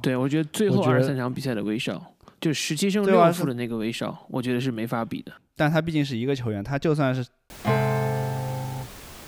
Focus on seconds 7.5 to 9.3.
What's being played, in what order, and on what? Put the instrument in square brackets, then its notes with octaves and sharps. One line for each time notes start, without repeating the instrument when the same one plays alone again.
[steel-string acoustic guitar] G#2 C3 A4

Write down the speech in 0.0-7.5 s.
对，我觉得最后二十三场比赛的威少，就十七胜六负的那个威少，我觉得是没法比的。但他毕竟是一个球员，他就算是